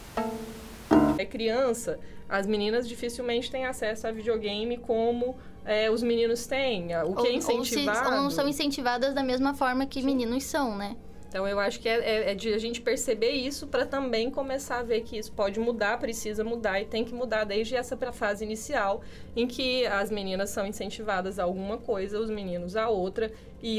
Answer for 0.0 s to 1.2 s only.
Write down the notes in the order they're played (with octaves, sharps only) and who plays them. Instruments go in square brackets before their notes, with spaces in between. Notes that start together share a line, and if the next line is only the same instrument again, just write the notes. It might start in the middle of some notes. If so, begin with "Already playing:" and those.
[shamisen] A3 A#3 A4
[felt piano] D2 D3 [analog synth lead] D#4 [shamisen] G4 A#4